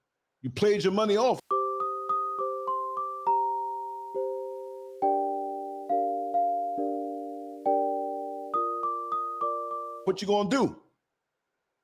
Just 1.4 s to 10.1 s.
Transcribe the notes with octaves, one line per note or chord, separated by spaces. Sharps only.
G4 C5 D6
D#6
D#6
G4 C5 D6
C6
D6
G4 C5 A#5
G4 C5
D4 G4 A#4 D5 G5
D4 G4 A#4 D5 F5
F5
D4 G4 A#4 D5
D4 G4 A#4 D5 G5
F4 A#4 D5 D#6
D6
D#6
F4 A#4 D5 D6
D6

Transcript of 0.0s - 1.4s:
You played your money off.